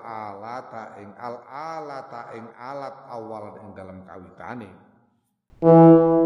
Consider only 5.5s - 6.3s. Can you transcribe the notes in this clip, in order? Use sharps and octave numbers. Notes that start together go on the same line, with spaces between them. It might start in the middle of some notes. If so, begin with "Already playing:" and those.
E3